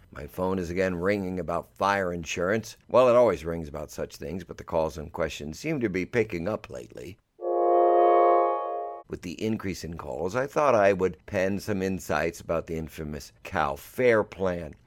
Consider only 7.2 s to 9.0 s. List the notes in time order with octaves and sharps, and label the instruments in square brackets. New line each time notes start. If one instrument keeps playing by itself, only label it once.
[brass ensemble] F4 G#4 A#4 C5 C#5 D#5